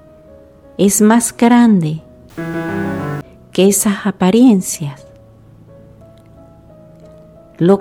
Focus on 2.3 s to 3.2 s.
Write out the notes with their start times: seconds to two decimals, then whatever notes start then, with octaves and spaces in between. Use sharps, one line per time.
2.38 E3
2.54 E3
2.68 G2
2.84 C#4
2.99 D3